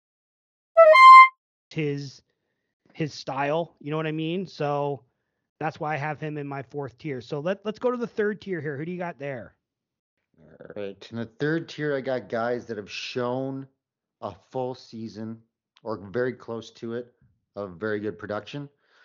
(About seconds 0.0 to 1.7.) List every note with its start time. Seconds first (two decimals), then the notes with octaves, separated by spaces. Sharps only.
0.77 E5
0.85 D#5
0.94 C6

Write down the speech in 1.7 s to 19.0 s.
his his style. You know what I mean? So that's why I have him in my fourth tier. So let let's go to the third tier here. Who do you got there? All right. In the third tier, I got guys that have shown a full season or very close to it of very good production.